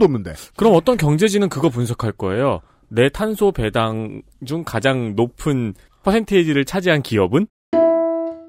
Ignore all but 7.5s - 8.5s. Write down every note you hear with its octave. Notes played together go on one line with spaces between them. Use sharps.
E4